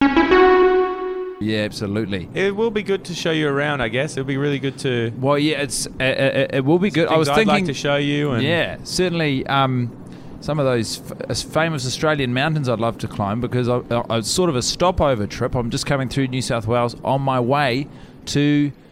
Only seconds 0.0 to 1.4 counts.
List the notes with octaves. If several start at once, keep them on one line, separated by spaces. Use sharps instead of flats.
C#4
E4
F#4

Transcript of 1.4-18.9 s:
Yeah, absolutely. It will be good to show you around, I guess. It'll be really good to. Well, yeah, it's uh, uh, it will be good. I was I'd thinking, like to show you. And yeah, certainly. Um, some of those f- famous Australian mountains I'd love to climb because I, I, it's sort of a stopover trip. I'm just coming through New South Wales on my way to